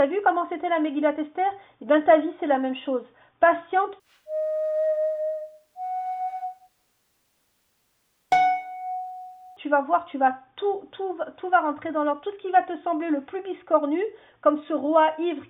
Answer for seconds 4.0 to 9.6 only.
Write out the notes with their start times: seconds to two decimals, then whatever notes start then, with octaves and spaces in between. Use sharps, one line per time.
4.27 D#5
5.77 F#5
8.32 F#5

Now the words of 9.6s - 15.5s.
tu vas voir, tu vas tout, tout, tout va rentrer dans l'ordre. Tout ce qui va te sembler le plus biscornu, comme ce roi ivre